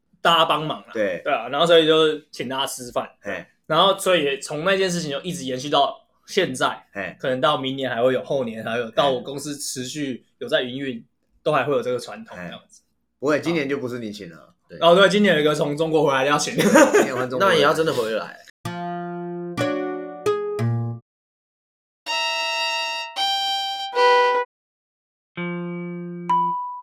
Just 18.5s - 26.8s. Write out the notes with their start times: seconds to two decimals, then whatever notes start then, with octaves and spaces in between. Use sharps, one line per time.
18.65 F3
19.57 D4 F#4 C#5
20.26 G#4
20.59 A#2
22.06 E5 A#5
23.16 G5
23.95 G4 B4
25.37 F3
26.30 B5